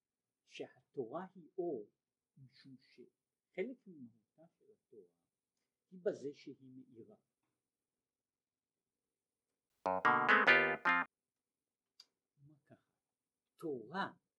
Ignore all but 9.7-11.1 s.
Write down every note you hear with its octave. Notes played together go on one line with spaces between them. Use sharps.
F#2
B2 D3 A#3
G#3 A3 B3 C4
D#2 B3 F4 G4
F3 C4 F4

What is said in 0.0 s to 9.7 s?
שהתורה היא אור משום שחלק ממהותה של התורה היא בזה שהיא מאירה.